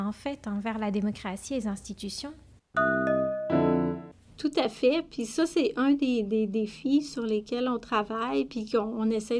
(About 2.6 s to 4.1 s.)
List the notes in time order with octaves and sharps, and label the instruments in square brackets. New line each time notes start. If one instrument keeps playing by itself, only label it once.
[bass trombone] C2 [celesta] E5 D#6 F#6
[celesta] D#5
[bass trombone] F2 [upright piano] D3 E4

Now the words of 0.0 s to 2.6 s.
en fait, envers la démocratie et les institutions?